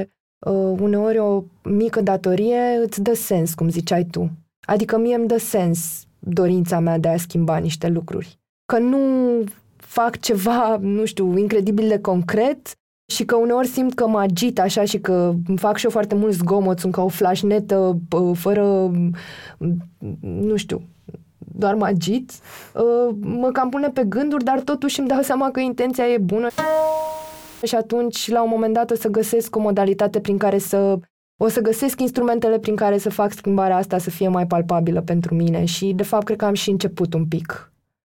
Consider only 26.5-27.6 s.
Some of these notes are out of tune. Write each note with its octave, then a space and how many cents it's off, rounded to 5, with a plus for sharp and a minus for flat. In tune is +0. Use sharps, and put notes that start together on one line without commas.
D#4 +15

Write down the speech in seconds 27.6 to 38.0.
și atunci la un moment dat o să găsesc o modalitate prin care să o să găsesc instrumentele prin care să fac schimbarea asta să fie mai palpabilă pentru mine și de fapt cred că am și început un pic